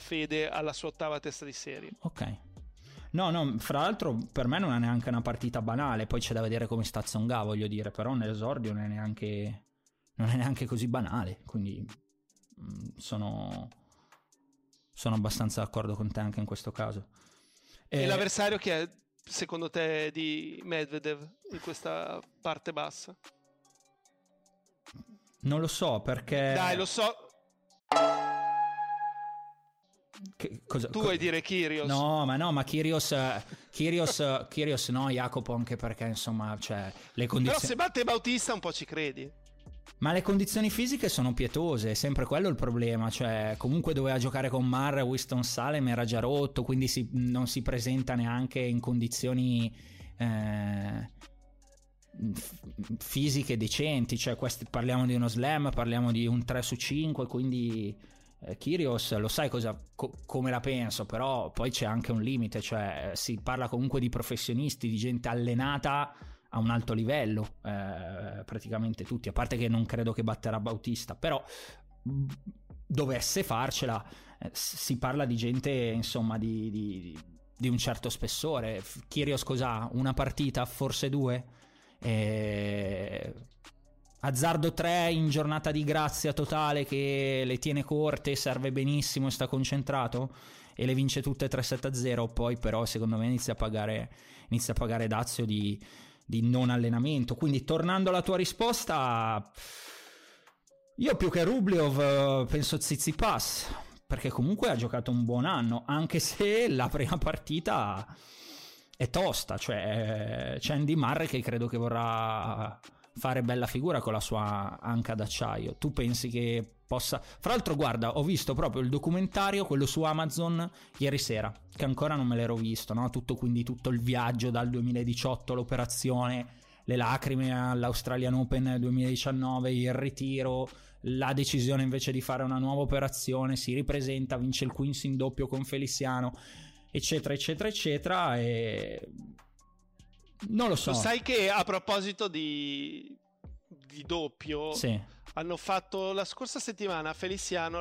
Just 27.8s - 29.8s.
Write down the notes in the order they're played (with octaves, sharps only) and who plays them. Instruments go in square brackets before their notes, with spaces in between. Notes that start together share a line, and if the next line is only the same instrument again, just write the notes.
[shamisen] D3 E5 [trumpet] G#5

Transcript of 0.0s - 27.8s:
fede alla sua ottava testa di serie. Ok. No, no, fra l'altro per me non è neanche una partita banale, poi c'è da vedere come sta Zonga, voglio dire, però nell'esordio non è neanche, non è neanche così banale, quindi mm, sono, sono abbastanza d'accordo con te anche in questo caso. E, e l'avversario che è secondo te di Medvedev in questa parte bassa? Non lo so perché... Dai, lo so,